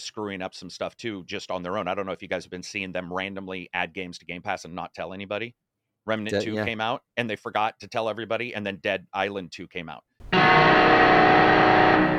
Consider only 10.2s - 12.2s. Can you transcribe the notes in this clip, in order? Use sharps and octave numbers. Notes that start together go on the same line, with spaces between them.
D#3 F#3